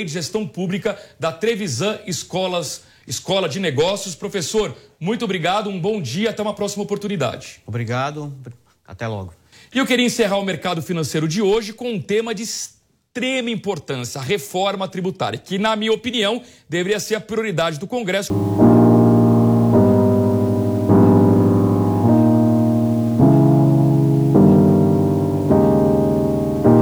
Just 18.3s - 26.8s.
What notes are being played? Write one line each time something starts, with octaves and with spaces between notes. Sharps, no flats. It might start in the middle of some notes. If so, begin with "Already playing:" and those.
Already playing: A#1 G#2 G3
A#1 A#2 A#3 D#4 G4
G#2 G3 B3 D#4
A#1 G#2 G3 B3
A#2 A#3 D#4
C#2 C#3 E3 G#3
G1 G2 D#3 G3
D#2 C#3 G#3 D#4 G4
A#2 A#3 D#4 G4